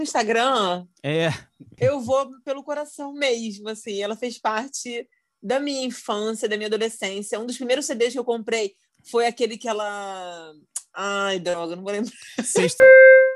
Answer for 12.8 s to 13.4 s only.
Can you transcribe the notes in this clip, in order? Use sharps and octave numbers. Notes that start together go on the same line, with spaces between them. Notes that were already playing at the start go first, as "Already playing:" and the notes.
Already playing: C5